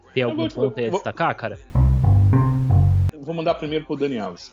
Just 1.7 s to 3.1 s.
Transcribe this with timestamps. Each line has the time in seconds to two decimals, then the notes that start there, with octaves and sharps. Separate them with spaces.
1.75 C2
2.04 G1
2.33 C3
2.70 F#1